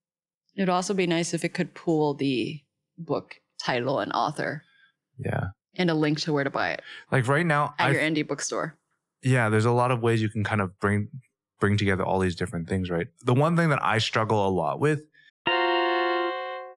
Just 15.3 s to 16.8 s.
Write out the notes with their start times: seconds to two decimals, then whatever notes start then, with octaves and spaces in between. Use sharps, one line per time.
15.47 F4 F#4 C5 A#5